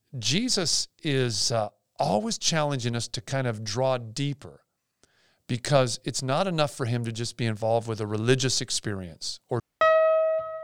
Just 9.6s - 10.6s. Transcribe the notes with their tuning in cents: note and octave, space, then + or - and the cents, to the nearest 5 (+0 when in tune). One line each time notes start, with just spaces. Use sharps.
D#5 +45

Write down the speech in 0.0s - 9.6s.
Jesus is uh, always challenging us to kind of draw deeper because it's not enough for him to just be involved with a religious experience or